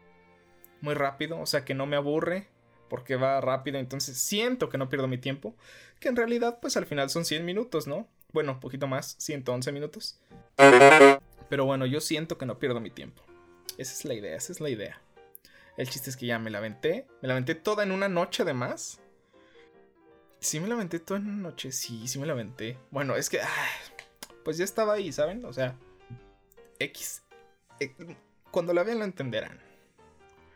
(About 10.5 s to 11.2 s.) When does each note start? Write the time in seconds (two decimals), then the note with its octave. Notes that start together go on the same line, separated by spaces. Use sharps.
10.59 C#3
10.70 B2
10.79 C#3
10.90 D#3
10.99 C#3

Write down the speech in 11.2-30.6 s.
Pero bueno, yo siento que no pierdo mi tiempo. Esa es la idea, esa es la idea. El chiste es que ya me la aventé, me la aventé toda en una noche además. Sí me la aventé toda una noche, sí, sí me la aventé. Bueno, es que pues ya estaba ahí, ¿saben? O sea, X. Eh, cuando la vean lo entenderán.